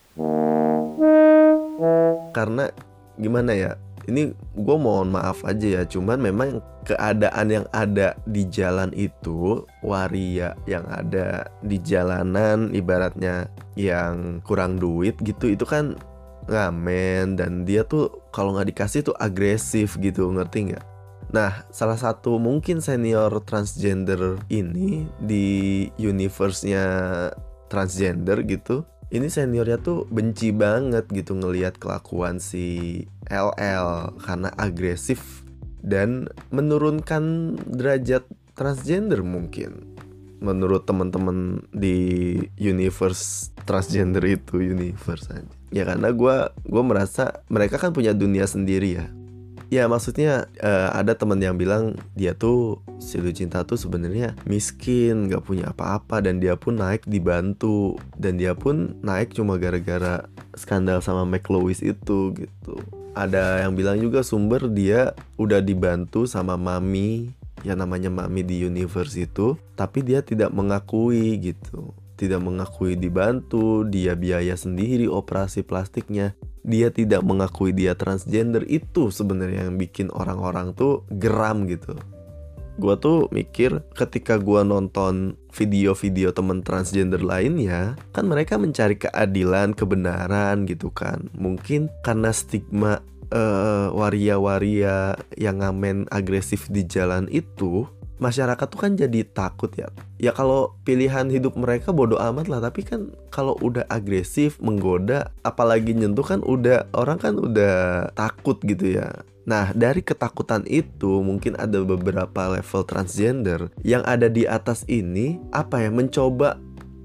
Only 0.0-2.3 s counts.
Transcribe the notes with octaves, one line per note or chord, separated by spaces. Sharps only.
D#2
D#4
E3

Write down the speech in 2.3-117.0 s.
Karena gimana ya ini gue mohon maaf aja ya cuman memang keadaan yang ada di jalan itu waria yang ada di jalanan ibaratnya yang kurang duit gitu itu kan ngamen dan dia tuh kalau nggak dikasih tuh agresif gitu ngerti nggak? Nah, salah satu mungkin senior transgender ini di universe-nya transgender gitu. Ini seniornya tuh benci banget gitu ngelihat kelakuan si LL karena agresif dan menurunkan derajat transgender mungkin menurut teman-teman di universe transgender itu universe aja ya karena gue gue merasa mereka kan punya dunia sendiri ya. Ya maksudnya uh, ada teman yang bilang dia tuh si Lucinta tuh sebenarnya miskin nggak punya apa-apa dan dia pun naik dibantu dan dia pun naik cuma gara-gara skandal sama Mac Lewis itu gitu. Ada yang bilang juga sumber dia udah dibantu sama mami yang namanya mami di universe itu tapi dia tidak mengakui gitu. Tidak mengakui dibantu dia biaya sendiri operasi plastiknya. Dia tidak mengakui dia transgender itu sebenarnya yang bikin orang-orang tuh geram gitu. Gue tuh mikir ketika gue nonton video-video temen transgender lainnya kan mereka mencari keadilan kebenaran gitu kan. Mungkin karena stigma uh, waria-waria yang ngamen agresif di jalan itu masyarakat tuh kan jadi takut ya. Ya kalau pilihan hidup mereka bodoh amat lah, tapi kan kalau udah agresif, menggoda, apalagi nyentuh kan udah orang kan udah takut gitu ya. Nah, dari ketakutan itu mungkin ada beberapa level transgender yang ada di atas ini apa ya mencoba